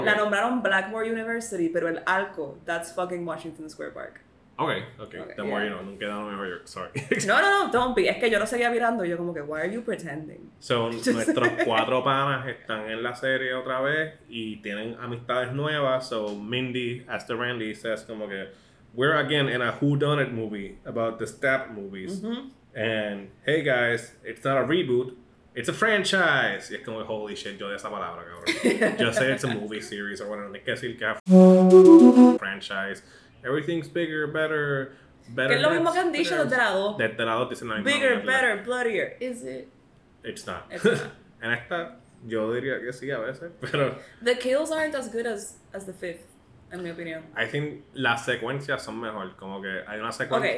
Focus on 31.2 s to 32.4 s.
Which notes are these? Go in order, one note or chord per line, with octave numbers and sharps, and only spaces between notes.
F#3
F#4
E4
B3
B3